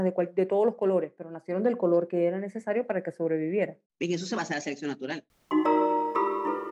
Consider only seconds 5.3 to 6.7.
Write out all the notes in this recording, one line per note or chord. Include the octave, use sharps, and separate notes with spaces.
D#4 F#4 C6
F4 A#4 D5 A#5 E6
E4 F4 G4 A4 B5 E6
E4 F4 A4 B4